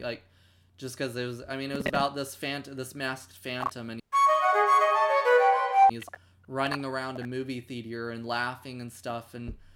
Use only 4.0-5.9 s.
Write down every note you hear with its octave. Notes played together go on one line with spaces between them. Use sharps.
C#6
D#5
F#5
G#4
C#6
D#5
A5
C#5
B4
G5
C6
G5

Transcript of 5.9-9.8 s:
he's running around a movie theater and laughing and stuff and